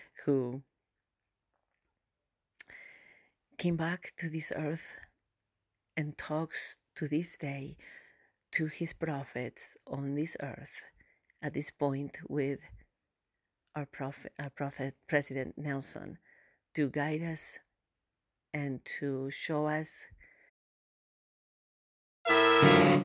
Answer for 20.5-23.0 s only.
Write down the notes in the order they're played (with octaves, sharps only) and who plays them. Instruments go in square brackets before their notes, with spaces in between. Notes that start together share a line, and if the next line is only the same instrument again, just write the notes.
[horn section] A2 A#4 E5
[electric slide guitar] D3 F#3 F4